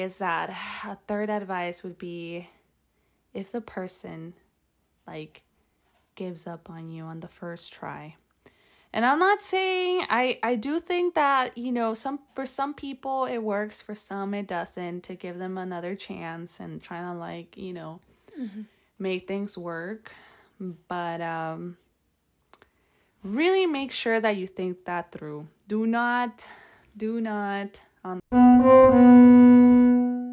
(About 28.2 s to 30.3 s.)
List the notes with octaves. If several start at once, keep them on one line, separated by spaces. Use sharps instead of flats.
B3
C4
B3